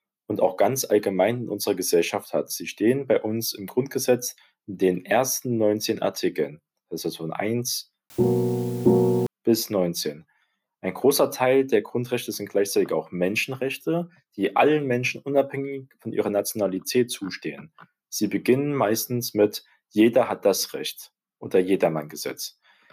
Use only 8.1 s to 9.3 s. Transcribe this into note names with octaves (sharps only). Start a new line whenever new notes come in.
B2 F#3 A#3
B2 F#3 A#3